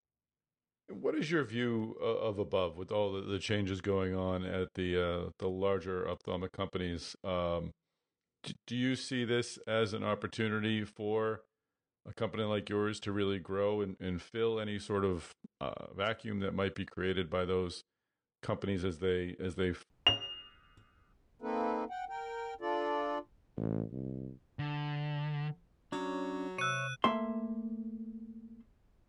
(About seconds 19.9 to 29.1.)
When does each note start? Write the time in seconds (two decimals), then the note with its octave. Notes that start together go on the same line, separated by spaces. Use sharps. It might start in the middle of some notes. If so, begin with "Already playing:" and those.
20.07 F7
21.42 A#3 C4 D#4 A4 B4
21.90 F#5 G5
22.09 A#4 G5
22.61 D4 F4 A4 D5
23.57 A1
23.92 C2
24.59 D3
25.92 F#3 C#4 D4
26.58 C3 C#5 E5 E6 F#6 D#7
27.04 A3 A#3 E5 C6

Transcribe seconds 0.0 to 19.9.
What is your view of above with all the, changes going on at the uh, the larger ophthalmic companies? Um, do you see this as an opportunity for a company like yours to really grow and, and fill any sort of uh, vacuum that might be created by those companies as they as they